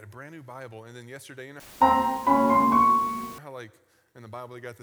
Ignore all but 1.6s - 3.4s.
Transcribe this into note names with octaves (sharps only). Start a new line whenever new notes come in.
C4 A#5
C#4 B5
C6
C#6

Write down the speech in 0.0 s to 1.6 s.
a brand new Bible. And then yesterday, you know